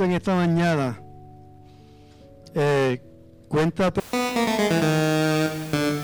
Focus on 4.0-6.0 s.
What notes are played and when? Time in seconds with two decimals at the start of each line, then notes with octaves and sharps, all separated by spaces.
4.13 B3
4.36 A#3
4.47 A3
4.59 G#3
4.71 E3
4.82 D#3
5.73 D3